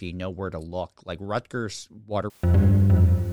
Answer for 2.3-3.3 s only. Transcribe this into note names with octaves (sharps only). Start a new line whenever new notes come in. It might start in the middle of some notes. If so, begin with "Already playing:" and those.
F2
G2
F2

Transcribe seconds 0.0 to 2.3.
you know where to look. Like Rutgers Water